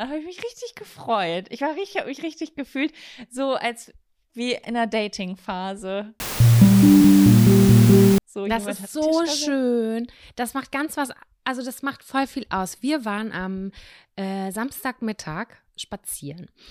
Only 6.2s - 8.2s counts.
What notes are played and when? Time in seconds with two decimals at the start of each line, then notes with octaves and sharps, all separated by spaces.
6.40 A#2
6.61 G3
6.83 D4
7.04 G3
7.26 A#2
7.46 G3
7.69 A#2
7.89 G3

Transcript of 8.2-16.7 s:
So, Das ist so schön. Das macht ganz was, also das macht voll viel aus. Wir waren am äh, Samstagmittag spazieren.